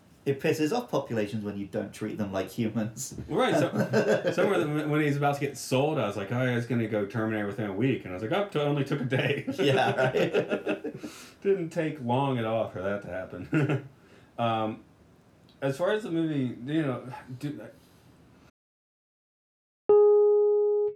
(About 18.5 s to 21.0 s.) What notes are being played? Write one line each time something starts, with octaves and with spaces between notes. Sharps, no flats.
G#4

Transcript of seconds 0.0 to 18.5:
it pisses off populations when you don't treat them like humans. right. So, somewhere when he's about to get sold, I was like, oh, I was going to go Terminator within a week. And I was like, oh, it only took a day. yeah, right. Didn't take long at all for that to happen. um, as far as the movie, you know, do,